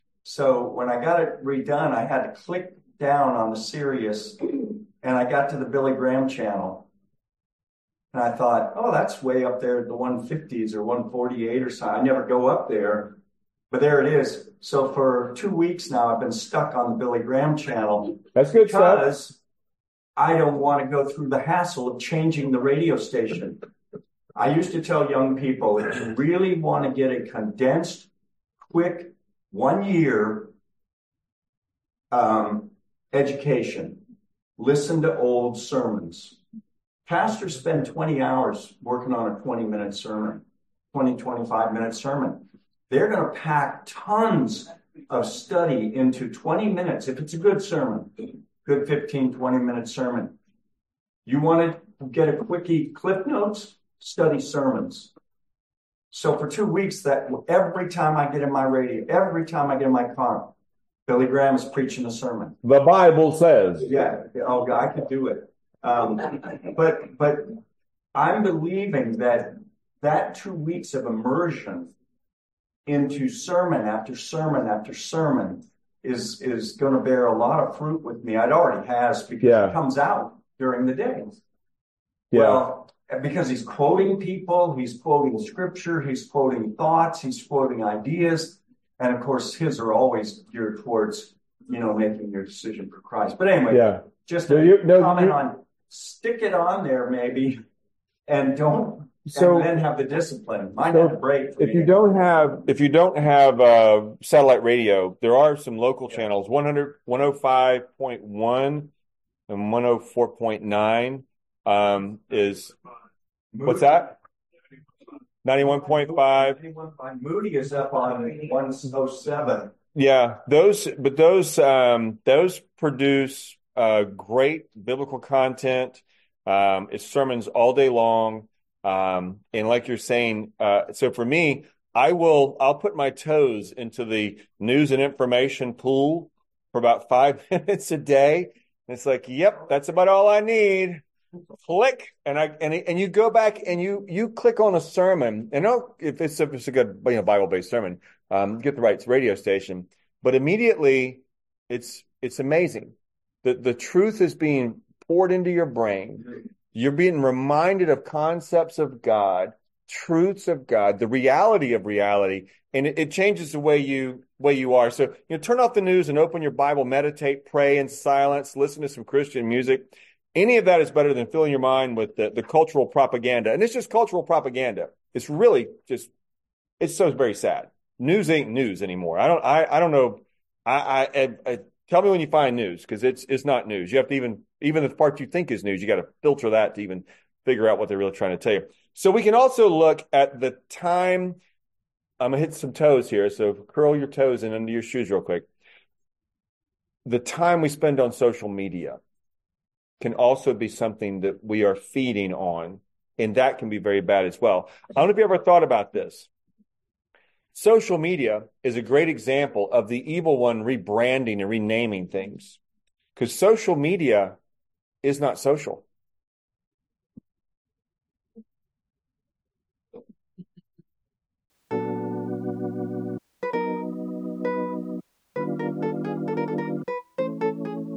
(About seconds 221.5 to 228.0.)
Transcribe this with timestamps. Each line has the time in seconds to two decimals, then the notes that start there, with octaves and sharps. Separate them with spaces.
221.71 A#2 F#3 B3 D4 F#4 A4
223.43 B4
223.53 F#3 B3 D#4 A#4
224.45 B4
225.36 D#3 G3 B3 D4 F4 B4
225.59 A#4
225.82 A4
226.04 G#4
226.28 A4
226.37 A#4
226.48 A4
226.58 A#4
226.88 B4
227.18 E3 A3 C#4 C5
227.41 A4
227.65 G#4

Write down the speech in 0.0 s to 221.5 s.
So when I got it redone, I had to click down on the Sirius and I got to the Billy Graham channel. And I thought, oh, that's way up there, the 150s or 148 or something. I never go up there, but there it is. So for two weeks now, I've been stuck on the Billy Graham channel. That's good because stuff. I don't want to go through the hassle of changing the radio station. I used to tell young people if you really want to get a condensed, quick, one year um, education, listen to old sermons. Pastors spend 20 hours working on a 20 minute sermon, 20, 25 minute sermon. They're going to pack tons of study into 20 minutes if it's a good sermon, good 15, 20 minute sermon. You want to get a quickie cliff notes? Study sermons. So for two weeks that every time I get in my radio, every time I get in my car, Billy Graham is preaching a sermon. The Bible says. Yeah. Oh, I could do it. Um, but, but I'm believing that that two weeks of immersion into sermon after sermon after sermon is, is going to bear a lot of fruit with me. It already has because Yeah. it comes out during the day. Yeah. Well, because he's quoting people, he's quoting scripture, he's quoting thoughts, he's quoting ideas. And of course, his are always geared towards, you know, making your decision for Christ. But anyway, Yeah. just No, a you- no, comment you- on stick it on there maybe and don't So- and then have the discipline. Might So, have a break. If you don't have, if you don't have, uh, satellite radio, there are some local channels, 100, 105.1 and 104.9, um, is, what's that? 91.5. 91.5. Moody is up on 107. Yeah, those, but those, um, those produce, uh, great biblical content. Um, it's sermons all day long. Um, and like you're saying, uh, so for me, I will, I'll put my toes into the news and information pool for about five minutes a day. And it's like, yep, that's about all I need. Click, and I and and you go back and you you click on a sermon. And know if it's if it's a good you know Bible based sermon, um, get the right radio station. But immediately, it's it's amazing. The the truth is being poured into your brain. You're being reminded of concepts of God, truths of God, the reality of reality, and it, it changes the way you way you are. So you know, turn off the news and open your Bible, meditate, pray in silence, listen to some Christian music. Any of that is better than filling your mind with the, the cultural propaganda. And it's just cultural propaganda. It's really just, it's so very sad. News ain't news anymore. I don't, I, I don't know. I, I, I, I tell me when you find news because it's, it's not news. You have to even, even the part you think is news, you got to filter that to even figure out what they're really trying to tell you. So we can also look at the time. I'm to hit some toes here. So curl your toes in under your shoes real quick. The time we spend on social media can also be something that we are feeding on, and that can be very bad as well. I don't know if you ever thought about this. Social media is a great example of the evil one rebranding and renaming things because social media is not social.